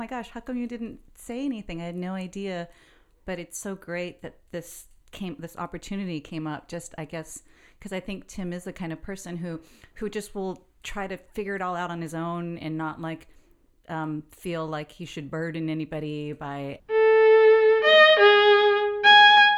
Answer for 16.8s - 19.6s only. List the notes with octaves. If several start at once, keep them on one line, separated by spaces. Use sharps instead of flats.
A4
D#5
G#4
G#5